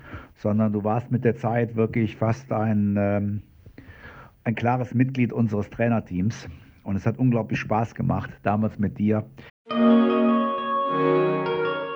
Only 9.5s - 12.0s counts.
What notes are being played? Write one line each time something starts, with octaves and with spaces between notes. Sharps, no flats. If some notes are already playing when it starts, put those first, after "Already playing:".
A#3 C#4 F#4 D#5
C#5
D#5
C#5
C#5
D#3 F#3 C#4
A#4
C#5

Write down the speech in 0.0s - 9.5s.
sondern du warst mit der Zeit wirklich fast ein, ähm, ein klares Mitglied unseres Trainerteams. Und es hat unglaublich Spaß gemacht, damals mit dir